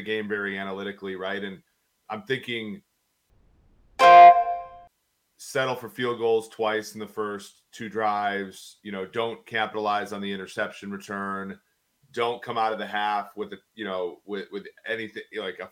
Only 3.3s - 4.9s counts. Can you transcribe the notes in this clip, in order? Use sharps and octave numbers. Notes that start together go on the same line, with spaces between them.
A#3 F4 C5 G5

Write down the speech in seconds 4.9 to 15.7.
settle for field goals twice in the first two drives, you know, don't capitalize on the interception return don't come out of the half with a you know with with anything like a